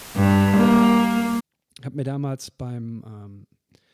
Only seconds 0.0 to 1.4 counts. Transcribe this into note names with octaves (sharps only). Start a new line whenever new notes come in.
G2
A#3